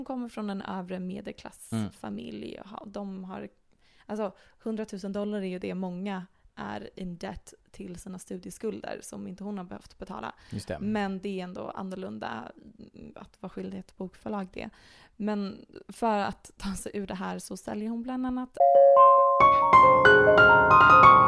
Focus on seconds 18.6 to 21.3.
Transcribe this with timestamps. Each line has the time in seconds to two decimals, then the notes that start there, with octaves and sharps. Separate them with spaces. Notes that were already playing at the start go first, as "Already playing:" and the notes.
Already playing: C#5 F5
18.75 C#5
18.97 C6
19.18 C#5
19.40 D#5 C#6
19.62 A#5
19.73 C6
19.83 C5
20.05 G#4 F#6
20.27 D#5
20.38 F6
20.49 A#5
20.70 C6 D#6
20.81 F6
20.90 C5 D#6
21.03 C#6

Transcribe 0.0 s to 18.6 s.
kommer från en övre medelklassfamilj. Mm. De har, alltså 100 000 dollar är ju det många är in debt till sina studieskulder som inte hon har behövt betala. Det. Men det är ändå annorlunda att vara skyldig ett bokförlag det. Men för att ta sig ur det här så säljer hon bland annat